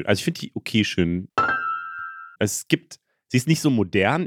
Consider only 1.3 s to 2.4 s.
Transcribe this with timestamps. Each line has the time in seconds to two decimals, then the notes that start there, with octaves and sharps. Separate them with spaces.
1.38 E6
1.43 F6
1.48 G6